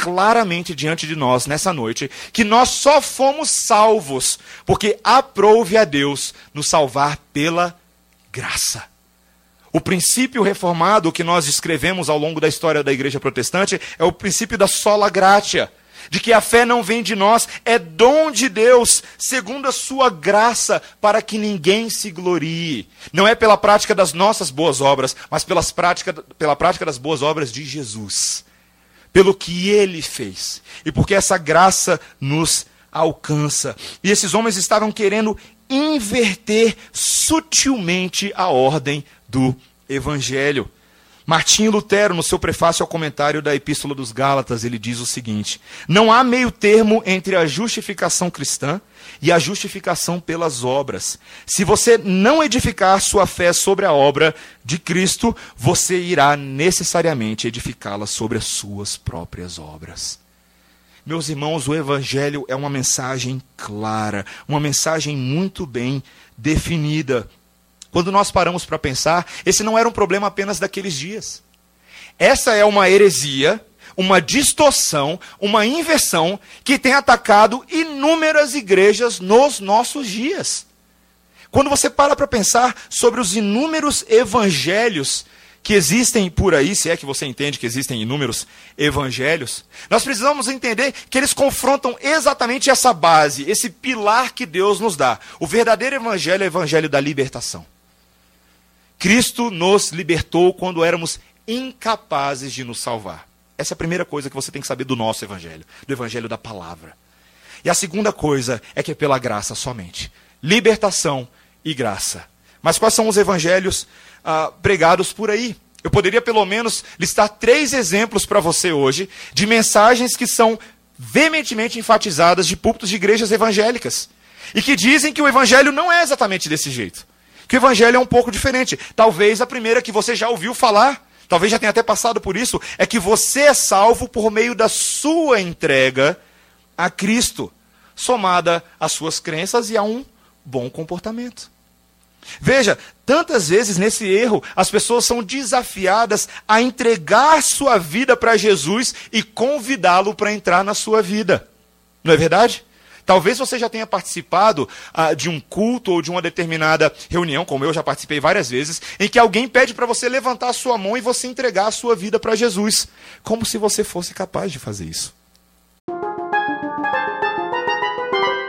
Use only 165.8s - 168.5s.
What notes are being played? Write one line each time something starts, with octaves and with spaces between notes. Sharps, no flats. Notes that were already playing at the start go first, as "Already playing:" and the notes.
F4
G#4
F4
G#4 G#5
D4
D4
D4
G#5
C5 A5
G#4
G#4 A5
F4
B4 A#5
G#4 A#5
G#4 B5
B4
G4 C6
B5
C5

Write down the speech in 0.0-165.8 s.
claramente diante de nós, nessa noite, que nós só fomos salvos porque aprouve a Deus nos salvar pela graça. O princípio reformado que nós escrevemos ao longo da história da igreja protestante é o princípio da sola gratia, de que a fé não vem de nós, é dom de Deus, segundo a sua graça, para que ninguém se glorie. Não é pela prática das nossas boas obras, mas pelas prática, pela prática das boas obras de Jesus pelo que ele fez e porque essa graça nos alcança. E esses homens estavam querendo inverter sutilmente a ordem do evangelho. Martinho Lutero, no seu prefácio ao comentário da Epístola dos Gálatas, ele diz o seguinte: Não há meio termo entre a justificação cristã e a justificação pelas obras. Se você não edificar sua fé sobre a obra de Cristo, você irá necessariamente edificá-la sobre as suas próprias obras. Meus irmãos, o Evangelho é uma mensagem clara, uma mensagem muito bem definida. Quando nós paramos para pensar, esse não era um problema apenas daqueles dias. Essa é uma heresia uma distorção, uma inversão que tem atacado inúmeras igrejas nos nossos dias. Quando você para para pensar sobre os inúmeros evangelhos que existem por aí, se é que você entende que existem inúmeros evangelhos, nós precisamos entender que eles confrontam exatamente essa base, esse pilar que Deus nos dá. O verdadeiro evangelho é o evangelho da libertação. Cristo nos libertou quando éramos incapazes de nos salvar. Essa é a primeira coisa que você tem que saber do nosso evangelho, do evangelho da palavra. E a segunda coisa é que é pela graça somente. Libertação e graça. Mas quais são os evangelhos ah, pregados por aí? Eu poderia pelo menos listar três exemplos para você hoje de mensagens que são veementemente enfatizadas de púlpitos de igrejas evangélicas. E que dizem que o evangelho não é exatamente desse jeito. Que o evangelho é um pouco diferente. Talvez a primeira que você já ouviu falar talvez já tenha até passado por isso, é que você é salvo por meio da sua entrega a Cristo, somada às suas crenças e a um bom comportamento. Veja, tantas vezes nesse erro as pessoas são desafiadas a entregar sua vida para Jesus e convidá-lo para entrar na sua vida. Não é verdade? Talvez você já tenha participado ah, de um culto ou de uma determinada reunião, como eu já participei várias vezes, em que alguém pede para você levantar a sua mão e você entregar a sua vida para Jesus, como se você fosse capaz de fazer isso.